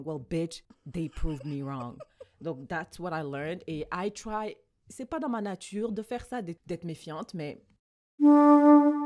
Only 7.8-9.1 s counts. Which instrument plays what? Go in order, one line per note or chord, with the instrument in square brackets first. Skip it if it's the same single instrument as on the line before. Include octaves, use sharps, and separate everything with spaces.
[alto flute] D4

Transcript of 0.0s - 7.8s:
Well, bitch, they proved me wrong. Donc, that's what I learned. Et I try, c'est pas dans ma nature de faire ça, d'être méfiante, mais